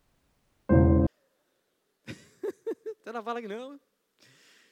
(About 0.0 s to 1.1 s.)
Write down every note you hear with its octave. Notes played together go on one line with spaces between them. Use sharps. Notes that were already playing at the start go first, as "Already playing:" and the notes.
E1 E2 C#3 C5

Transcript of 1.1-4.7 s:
Até ela fala que não.